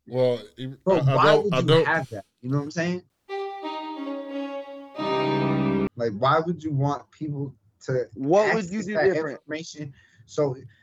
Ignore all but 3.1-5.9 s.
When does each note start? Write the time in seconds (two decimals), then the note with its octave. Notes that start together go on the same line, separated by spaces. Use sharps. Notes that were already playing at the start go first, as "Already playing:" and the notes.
3.30 G4
3.63 D#4
3.97 C#4
4.30 C#4
4.97 C#2 C#3 E3 G3 D#4